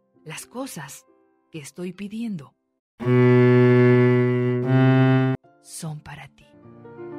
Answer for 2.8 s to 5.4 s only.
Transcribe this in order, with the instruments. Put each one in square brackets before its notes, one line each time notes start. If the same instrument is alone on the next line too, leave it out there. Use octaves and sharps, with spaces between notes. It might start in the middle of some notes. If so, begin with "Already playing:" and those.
[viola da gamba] B2
C3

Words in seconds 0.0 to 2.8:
Las cosas que estoy pidiendo